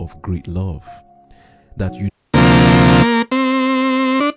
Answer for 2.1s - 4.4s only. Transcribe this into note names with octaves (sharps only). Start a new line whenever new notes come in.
D2 C3 F3 A#3
C4
D4